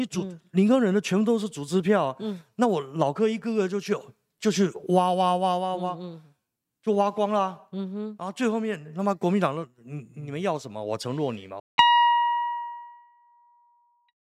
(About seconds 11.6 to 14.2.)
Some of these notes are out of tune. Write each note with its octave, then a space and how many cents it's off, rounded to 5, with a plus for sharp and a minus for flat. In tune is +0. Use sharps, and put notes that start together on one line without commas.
A#5 +40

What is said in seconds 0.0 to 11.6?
你组林根人的全部都是组织票。嗯。那我老哥一个个就去就去挖挖挖挖挖，就挖光了。嗯哼。然后最后面他妈国民党说你你们要什么？我承诺你嘛。